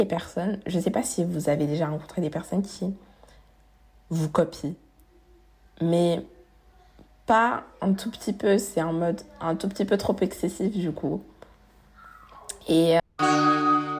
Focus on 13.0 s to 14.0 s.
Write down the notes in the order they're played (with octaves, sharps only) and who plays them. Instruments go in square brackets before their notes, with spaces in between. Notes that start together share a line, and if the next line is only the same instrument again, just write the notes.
[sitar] D3 F#4 [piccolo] D#6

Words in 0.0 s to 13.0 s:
personnes, je ne sais pas si vous avez déjà rencontré des personnes qui vous copient. Mais pas un tout petit peu, c'est un mode un tout petit peu trop excessif du coup. Et